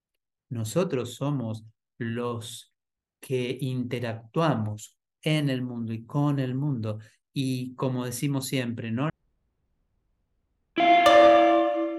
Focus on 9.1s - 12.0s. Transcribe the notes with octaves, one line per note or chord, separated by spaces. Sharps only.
E4 F5
D5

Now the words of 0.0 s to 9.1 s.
Nosotros somos los que interactuamos en el mundo y con el mundo. Y como decimos siempre, ¿no?